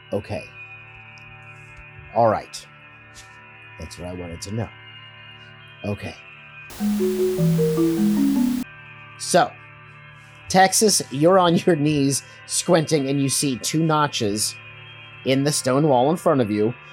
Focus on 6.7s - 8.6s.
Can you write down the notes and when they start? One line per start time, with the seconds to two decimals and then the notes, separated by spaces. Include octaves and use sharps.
6.80 G#3
7.00 F#4
7.19 F#4
7.38 E3
7.58 A#4
7.77 E4
7.97 G#3
8.17 C#4
8.36 B3